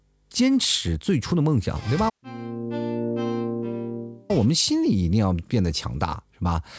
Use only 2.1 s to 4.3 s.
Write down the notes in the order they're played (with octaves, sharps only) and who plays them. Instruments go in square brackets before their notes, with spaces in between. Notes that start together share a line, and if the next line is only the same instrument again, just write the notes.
[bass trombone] A#2 [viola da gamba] C4
[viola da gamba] D4
C4
G3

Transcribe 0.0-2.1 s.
坚持最初的梦想，对吧？